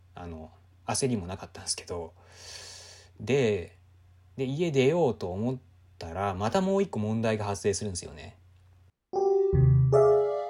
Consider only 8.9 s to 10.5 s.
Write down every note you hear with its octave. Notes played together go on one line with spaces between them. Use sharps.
F#4 G4
D#2 C3
G#4 D5 E5 F5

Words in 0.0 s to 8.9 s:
あの、焦りもなかったんですけど、で、で、家出ようと思ったら、またもう一個問題が発生するんですよね。